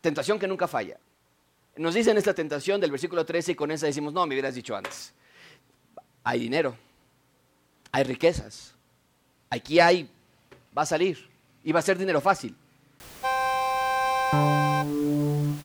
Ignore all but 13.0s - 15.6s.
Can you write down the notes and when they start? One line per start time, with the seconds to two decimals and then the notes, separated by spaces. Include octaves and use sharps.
13.24 C5 G5
14.33 D3